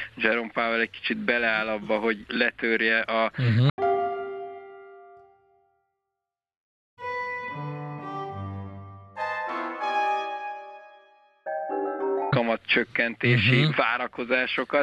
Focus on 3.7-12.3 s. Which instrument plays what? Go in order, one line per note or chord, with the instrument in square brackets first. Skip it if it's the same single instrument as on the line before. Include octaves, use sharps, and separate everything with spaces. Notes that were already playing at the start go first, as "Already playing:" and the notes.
[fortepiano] G4 F5
[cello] B4
D3
G4
G2
[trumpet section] B4 C5 D#5 G#5 A5
B3 C4 E4 F4 A4 C#6
G4 D5 D#5 G#5
[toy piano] C#5 D#5 G5
D4 D#4 G4 A#4 B4 F#5
A#4 C#5 F#5 E6
C#4 G4 A#5
F5 G5 A5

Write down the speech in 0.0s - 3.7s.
Jerome Powell egy kicsit beleáll abba, hogy letörje a uh-huh.